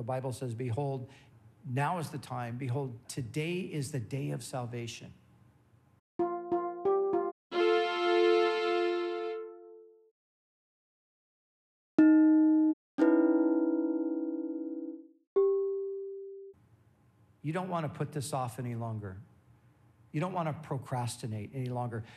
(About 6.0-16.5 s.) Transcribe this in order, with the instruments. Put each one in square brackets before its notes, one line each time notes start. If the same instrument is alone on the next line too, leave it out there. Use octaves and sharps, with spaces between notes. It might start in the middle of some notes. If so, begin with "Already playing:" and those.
[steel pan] F4
F4
G4
F4
[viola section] F4 A4
[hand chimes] D#4
C#4 D#4 E4 B4
[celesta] G4